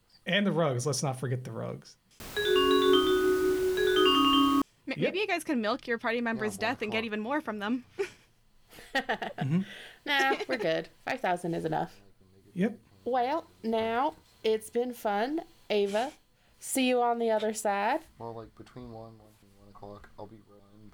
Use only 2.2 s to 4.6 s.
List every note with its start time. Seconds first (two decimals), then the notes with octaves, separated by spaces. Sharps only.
2.37 G#4
2.45 F#4
2.56 C#4
2.71 G#4
2.82 F#4
2.93 D#4
3.07 F#4
3.77 G#4
3.87 F#4
3.96 D#4
4.06 C#4
4.15 D#4
4.25 C#4
4.33 D#4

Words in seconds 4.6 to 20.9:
M- Yep. maybe you guys can milk your party member's boy, death and get even more from them mm-hmm. Nah, we're good. 5,000 is enough. Yep. Well, now it's been fun. Ava, see you on the other side. Well, like between one, one and one o'clock, I'll be